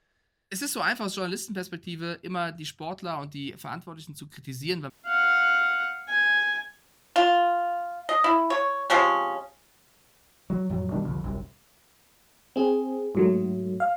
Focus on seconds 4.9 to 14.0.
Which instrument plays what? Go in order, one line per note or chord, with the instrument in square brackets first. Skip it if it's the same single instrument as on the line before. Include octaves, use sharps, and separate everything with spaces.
[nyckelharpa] F5 F#5
G#5
[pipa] F4
D#5
E4
C#5
C3 F3 G#3 C#4
[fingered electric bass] F#3
F2 A2 F#3
B2 D#3 G3 D4
C2 F2 D3
G1 C2 F#2 C3
[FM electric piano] C4 G#4
G#2 F#3 A3
F5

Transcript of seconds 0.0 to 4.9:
es ist so einfach aus Journalistenperspektive, immer die Sportler und die Verantwortlichen zu kritisieren, weil